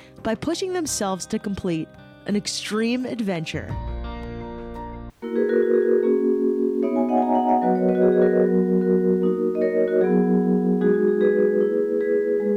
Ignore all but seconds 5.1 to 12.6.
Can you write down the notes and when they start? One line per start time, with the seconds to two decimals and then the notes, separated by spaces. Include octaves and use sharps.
5.22 A#3 E4 F#4 A#4
5.36 G#4 B4
5.49 F#4 A#4
5.62 F#4 A#4
5.74 G#4
5.82 F#4
6.03 A#3 C#4 F#4 G#4
6.83 B3 D#4 F#4 C#5 E5
6.95 E5 G#5
7.09 D#5 F#5
7.17 G#5
7.22 F#5 A#5
7.35 F#5 A#5
7.49 D#5 F#5
7.62 F#3 B3 F#4 B4 D#5
7.75 A#4 C#5
7.88 B4 D#5
7.95 F#4
8.02 G#4
8.12 G#4
8.22 F#4 A#4
8.42 F#3 B3 F#4
8.81 F#4 A#4
9.22 A#3 D#4 F#4
9.55 D#5
9.61 A#4 C#5
9.88 F#4 A#4
10.01 F#3 B3 E4 G#4
10.81 G#3 D#4 F#4 G#4
10.94 F#4
11.08 G#4
11.21 G#4 B4
11.61 A#3 E4
12.01 G#4 B4
12.40 G#3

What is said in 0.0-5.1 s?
by pushing themselves to complete an extreme adventure.